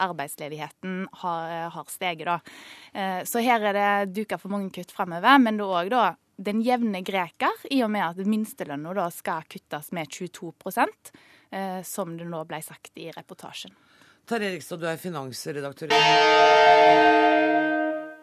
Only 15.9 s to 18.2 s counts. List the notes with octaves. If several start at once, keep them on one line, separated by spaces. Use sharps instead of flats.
D#4 A4 A#4 F5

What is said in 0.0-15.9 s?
arbeidsledigheten har, har steget. Da. Så her er det duka for mange kutt framover. Men det er òg da den jevne greker, i og med at minstelønna da skal kuttes med 22 eh, som det nå ble sagt i reportasjen. Terje Rikstad, du er finansredaktør